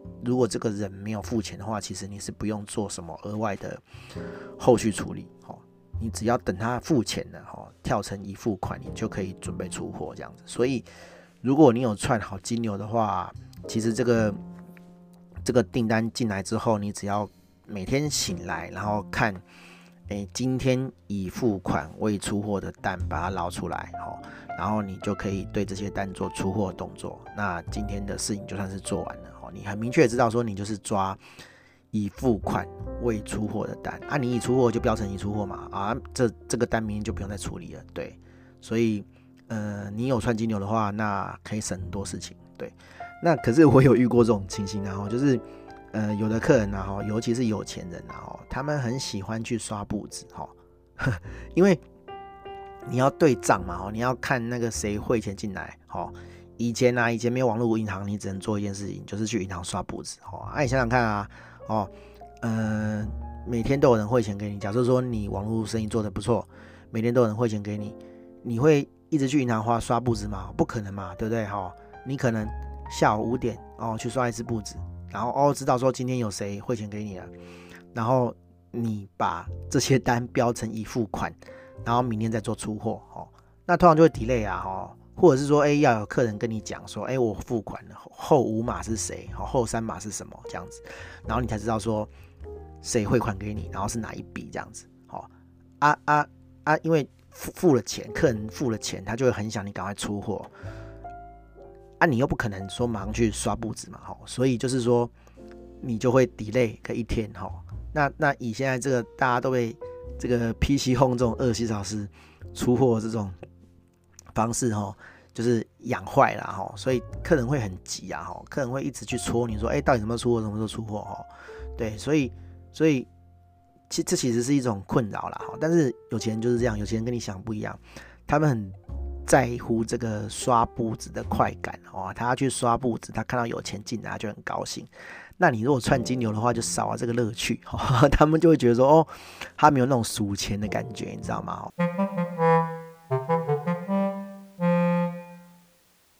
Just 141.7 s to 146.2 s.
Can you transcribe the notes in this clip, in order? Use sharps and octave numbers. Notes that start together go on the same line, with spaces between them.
F3
G3
F3
E3
C3
E3
D3
F3
G3
F3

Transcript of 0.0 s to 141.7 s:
如果这个人没有付钱的话，其实你是不用做什么额外的后续处理哈，你只要等他付钱了哈，跳成已付款，你就可以准备出货这样子。所以如果你有串好金牛的话，其实这个。这个订单进来之后，你只要每天醒来，然后看，诶，今天已付款未出货的单，把它捞出来，哦，然后你就可以对这些单做出货动作。那今天的事情就算是做完了，哦，你很明确知道说你就是抓已付款未出货的单，啊，你已出货就标成已出货嘛，啊，这这个单明天就不用再处理了，对，所以，呃，你有串金牛的话，那可以省很多事情，对。那可是我有遇过这种情形，然后就是，呃，有的客人然后，尤其是有钱人然后，他们很喜欢去刷步子哈，因为你要对账嘛，哦，你要看那个谁汇钱进来，哦，以前呢，以前没有网络银行，你只能做一件事情，就是去银行刷步子，哦，哎，你想想看啊，哦，嗯，每天都有人汇钱给你，假设说你网络生意做得不错，每天都有人汇钱给你，你会一直去银行花刷簿子吗？不可能嘛，对不对？哈，你可能。下午五点哦，去刷一次簿子，然后哦知道说今天有谁汇钱给你了，然后你把这些 单标成已付款，然后明天再做出货哦，那通常就会 delay 啊哈，或者是说哎要有客人跟你讲说哎我付款了，后五码是谁，后三码是什么这样子，然后你才知道说谁汇款给你，然后是哪一笔这样子，好啊啊啊，因为付付了钱，客人付了钱，他就会很想你赶快出货。啊，你又不可能说马上去刷布子嘛，吼，所以就是说 你就会 delay 个一天，吼。那那以现在这个大家都被 这个 PC 哄这种二十四小时 出货这种方式，吼，就是养坏了，吼，所以客人会很急啊，吼，客人会一直去戳你说，哎，到底什么时候出货，什么时候出货，吼，对，所以所以其这其实是一种困扰了，哈。但是有钱人就是这样，有钱人跟你想不一样，他们很。在乎这个刷簿子的快感哦，他要去刷簿子，他看到有钱进来就很高兴。那你如果串金牛的话，就少了这个乐趣，他们就会觉得说哦，他没有那种数钱的感觉，你知道吗？